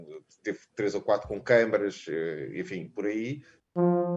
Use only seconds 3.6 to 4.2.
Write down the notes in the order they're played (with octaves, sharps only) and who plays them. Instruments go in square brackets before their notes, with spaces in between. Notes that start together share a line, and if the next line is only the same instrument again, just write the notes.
[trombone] F3